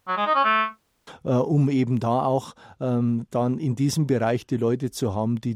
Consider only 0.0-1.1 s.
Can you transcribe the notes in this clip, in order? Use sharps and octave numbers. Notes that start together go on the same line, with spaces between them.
F#3
G#3
D#4
C#4
A3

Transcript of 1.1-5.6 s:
äh, um eben da auch ähm, dann in diesem Bereich die Leute zu haben, die